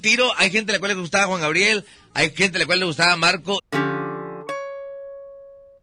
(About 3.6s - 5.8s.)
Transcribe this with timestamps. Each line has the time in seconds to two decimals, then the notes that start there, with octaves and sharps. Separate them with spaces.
3.72 D3 F3 C#4 G4
4.49 C#5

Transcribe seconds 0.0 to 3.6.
tiro. Hay gente a la cual le gustaba Juan Gabriel, hay gente a la cual le gustaba Marco.